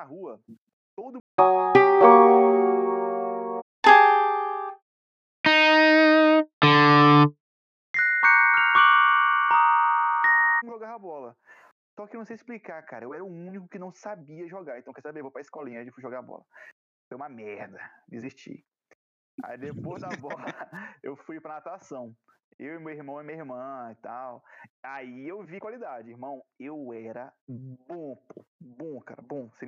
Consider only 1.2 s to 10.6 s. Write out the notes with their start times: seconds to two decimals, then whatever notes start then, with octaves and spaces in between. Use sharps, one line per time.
1.38 F#3 G#5 D#6
1.75 G4
2.01 F#3 A#3 C#6
3.84 G4 G#4 A5
5.46 D#4
6.63 D3
7.94 F#6 A#6 C7
8.23 A#5 C#6 D6 F#6 G6 C#7
8.54 F6 F7
8.75 C#6 D6 F#6 D7 F#7
9.51 A#5 D#6
10.24 A#6